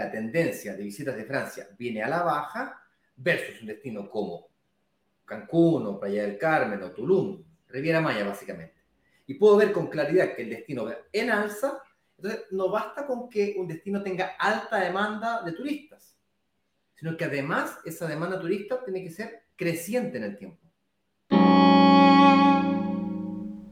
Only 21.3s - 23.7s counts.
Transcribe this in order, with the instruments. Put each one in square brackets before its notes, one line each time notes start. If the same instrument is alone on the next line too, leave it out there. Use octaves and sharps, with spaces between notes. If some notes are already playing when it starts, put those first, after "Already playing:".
[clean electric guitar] G#2 F#3 [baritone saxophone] C#4